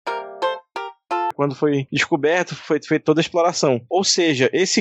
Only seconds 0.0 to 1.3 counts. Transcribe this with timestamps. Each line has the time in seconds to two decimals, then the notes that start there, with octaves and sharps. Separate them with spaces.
0.06 C3 G3 A#3 A#4
0.42 A4 C5
0.76 G4 A#4
1.11 F4 A4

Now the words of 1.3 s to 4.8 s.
quando foi descoberto, foi feita toda a exploração. Ou seja, esse